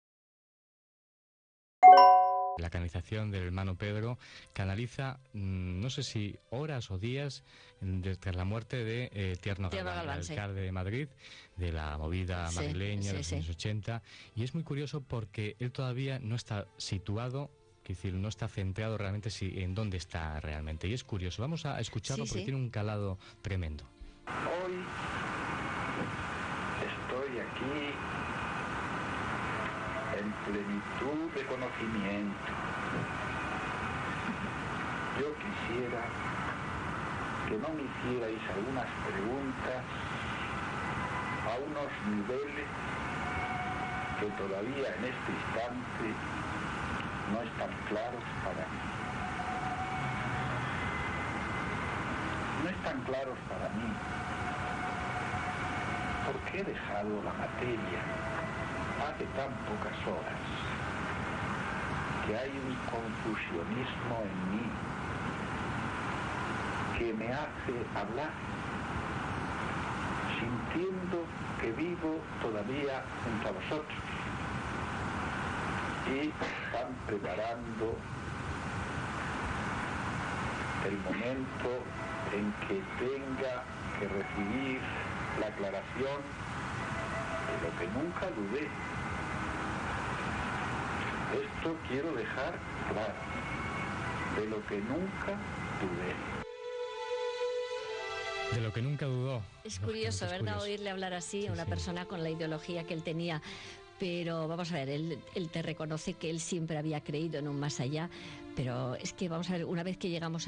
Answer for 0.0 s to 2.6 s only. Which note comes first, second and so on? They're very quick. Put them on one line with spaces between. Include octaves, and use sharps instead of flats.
F#5 G4 C#5 B5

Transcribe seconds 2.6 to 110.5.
la canalización del hermano Pedro, canaliza, mm, no sé si horas o días, desde la muerte de eh, Tierno, Galván, el alcalde de Madrid, de la movida madrileña de los años 80, y es muy curioso porque él todavía no está situado decir, no está centrado realmente si, en dónde está realmente. Y es curioso. Vamos a escucharlo porque tiene un calado tremendo. Hoy estoy aquí en plenitud de conocimiento. Yo quisiera que no me hicierais algunas preguntas a unos niveles que todavía en este instante no están claros para mí. No están claros para mí ¿Por qué he dejado la materia hace tan pocas horas? Que hay un confusionismo en mí que me hace hablar sintiendo que vivo todavía junto a vosotros y están preparando el momento en que tenga que recibir la aclaración de lo que nunca dudé. Esto quiero dejar claro, de lo que nunca dudé. De lo que nunca dudó. Es curioso, ¿verdad? Oírle hablar así a una persona con la ideología que él tenía pero vamos a ver, él, te reconoce que él siempre había creído en un más allá, pero es que vamos a ver, una vez que llegamos